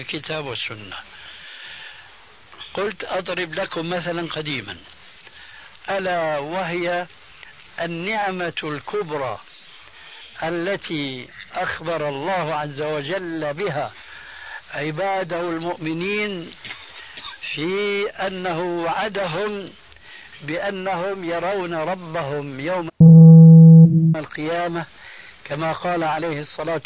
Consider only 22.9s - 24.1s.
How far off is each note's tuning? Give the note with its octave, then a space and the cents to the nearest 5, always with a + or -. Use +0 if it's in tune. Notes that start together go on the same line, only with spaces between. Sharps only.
E3 -20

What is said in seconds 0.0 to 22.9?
الكتاب والسنة. قلت أضرب لكم مثلا قديما. ألا وهي النعمة الكبرى التي أخبر الله عز وجل بها عباده المؤمنين في أنه وعدهم بأنهم يرون ربهم يوم